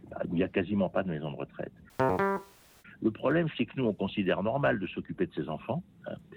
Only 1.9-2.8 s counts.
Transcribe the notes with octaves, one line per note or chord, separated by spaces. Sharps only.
C3
F#2
G3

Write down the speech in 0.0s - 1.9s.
où il n'y a quasiment pas de maison de retraite.